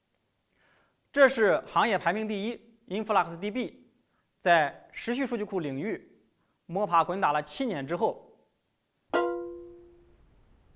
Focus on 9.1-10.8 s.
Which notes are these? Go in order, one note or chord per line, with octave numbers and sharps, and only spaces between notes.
F4 B4 F5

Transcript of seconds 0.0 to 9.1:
这是行业排名第一，InfluxDB 在时序数据库领域摸爬滚打了七年之后，